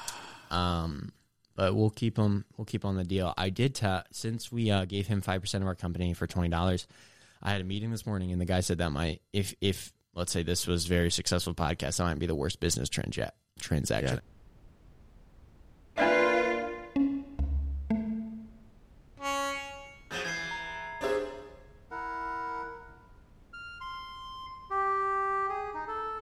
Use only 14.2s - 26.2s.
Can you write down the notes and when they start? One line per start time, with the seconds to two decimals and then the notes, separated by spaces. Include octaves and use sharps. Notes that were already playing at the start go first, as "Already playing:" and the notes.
15.98 A#2 D4 F4 B4 D5 E5
16.96 C#4
17.39 C#2
17.90 A3
19.20 C#4
20.11 F3 F#3 G#3 G6 A6
20.25 E3 G#6 C7
20.51 A#5
21.01 D4 G#4 C5 C#5 E5
21.91 E4 A#4 F#5
23.53 F6
23.81 C6
24.71 G4
25.49 G#4
25.74 D#4
25.88 A4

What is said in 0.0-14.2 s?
Um, but we'll keep him. We'll keep on the deal. I did ta- since we uh, gave him five percent of our company for twenty dollars. I had a meeting this morning, and the guy said that might if if let's say this was very successful podcast, that might be the worst business transa- transaction Yeah,